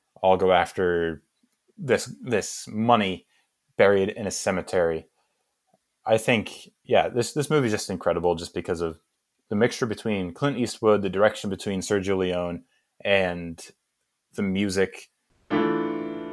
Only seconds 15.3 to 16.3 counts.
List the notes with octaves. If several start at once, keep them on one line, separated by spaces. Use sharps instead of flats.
E3 A3 D4 F4 A4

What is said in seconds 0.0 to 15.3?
all go after this this money buried in a cemetery. I think, yeah, this this movie is just incredible, just because of the mixture between Clint Eastwood, the direction between Sergio Leone, and the music